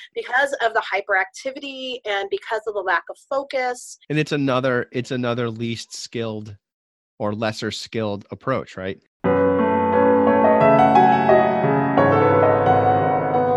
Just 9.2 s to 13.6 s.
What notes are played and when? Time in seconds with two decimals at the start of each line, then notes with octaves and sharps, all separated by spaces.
9.24 F#2 B4
9.59 A3
9.92 C#4 B4
10.27 A3 C#5
10.44 D#5
10.60 C#3 E5
10.79 F#5
10.95 F#3 G#5
11.12 F#5
11.29 F#3 D#5
11.63 C#3
11.97 G#2 C#5
12.12 A4
12.20 B4
12.32 G#1
12.43 D#5
12.66 G#1 F#5
13.00 G#1
13.34 B3 F#5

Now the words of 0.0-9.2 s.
because of the hyperactivity and because of the lack of focus. And it's another it's another least skilled or lesser skilled approach, right?